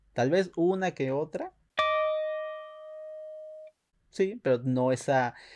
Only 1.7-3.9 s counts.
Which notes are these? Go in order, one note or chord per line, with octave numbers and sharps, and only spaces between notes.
D#5 D6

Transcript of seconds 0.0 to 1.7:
Tal vez una que otra,